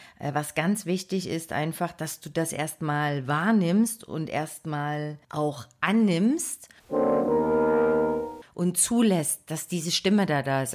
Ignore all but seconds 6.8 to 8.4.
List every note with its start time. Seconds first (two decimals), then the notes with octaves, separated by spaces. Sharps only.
6.91 D3 F#3 A#3 C4 C#4
7.25 D#2 B3 A#4